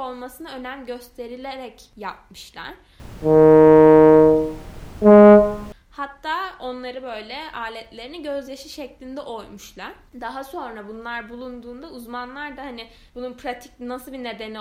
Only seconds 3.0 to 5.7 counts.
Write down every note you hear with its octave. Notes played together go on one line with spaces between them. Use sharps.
D#3
G#3